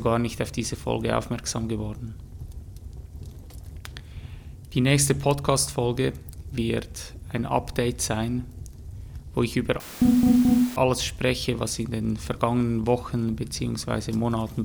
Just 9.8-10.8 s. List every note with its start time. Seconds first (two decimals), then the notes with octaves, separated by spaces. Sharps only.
10.01 B3
10.23 B3
10.45 B3